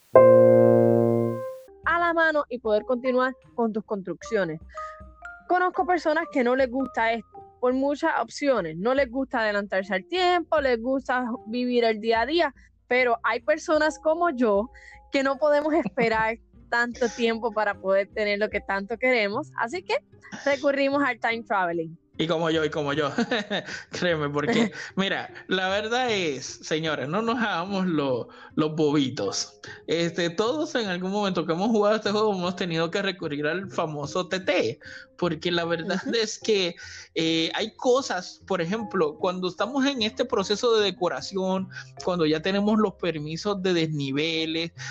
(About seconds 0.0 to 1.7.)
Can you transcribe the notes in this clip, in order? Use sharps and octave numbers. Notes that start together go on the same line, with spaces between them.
A#2 C5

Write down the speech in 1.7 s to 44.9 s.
a la mano y poder continuar con tus construcciones. Conozco personas que no les gusta esto por muchas opciones, no les gusta adelantarse al tiempo, les gusta vivir el día a día, pero hay personas como yo que no podemos esperar tanto tiempo para poder tener lo que tanto queremos, así que recurrimos al time traveling. Y como yo, y como yo. Créeme, porque, mira, la verdad es, señores, no nos hagamos los bobitos. Este, todos en algún momento que hemos jugado este juego hemos tenido que recurrir al famoso TT, porque la verdad es que eh, hay cosas, por ejemplo, cuando estamos en este proceso de decoración, cuando ya tenemos los permisos de desniveles